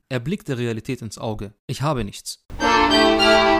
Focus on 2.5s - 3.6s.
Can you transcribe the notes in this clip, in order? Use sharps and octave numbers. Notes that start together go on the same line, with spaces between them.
A#3 D4 F4 A4 G6
A3 E4 G4 G6
A3 E4 G4 F6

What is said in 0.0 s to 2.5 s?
Er blickt der Realität ins Auge. Ich habe nichts.